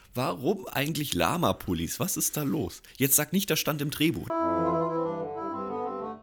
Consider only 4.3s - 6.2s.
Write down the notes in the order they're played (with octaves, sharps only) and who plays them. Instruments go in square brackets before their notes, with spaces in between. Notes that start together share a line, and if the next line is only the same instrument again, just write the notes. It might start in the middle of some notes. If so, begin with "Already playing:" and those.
Already playing: [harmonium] E4
F2
E3
F4
E3 E4
F4
E3 E4
C4
G2 D4
D3
G2 E4
G2 C4
D3 B3
G2 C4
D3 A3